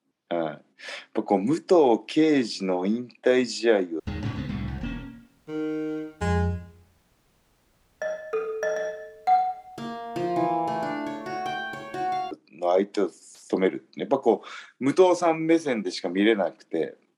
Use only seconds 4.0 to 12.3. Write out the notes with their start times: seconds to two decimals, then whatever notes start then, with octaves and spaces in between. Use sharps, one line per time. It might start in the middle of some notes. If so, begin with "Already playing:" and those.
4.07 D#2 D#3 G#3
4.24 G2 B2 D3 C#4
4.36 C#2 G#3 B3 C4
4.48 C2 A2 D3 G3
4.68 C2
4.81 E1 A#3 C#4
5.48 D#3
6.22 F2 G#3
8.02 D#5
8.33 A4
8.63 D#5
8.76 D#5
9.27 F#5
9.78 A#3
10.16 F3
10.36 E3
10.67 A3
10.83 D4
11.06 C#5
11.26 F#4
11.46 G5
11.73 C#5
11.94 F#4
12.12 F5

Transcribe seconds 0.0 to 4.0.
はい、ぱこう武藤敬司の引退試合を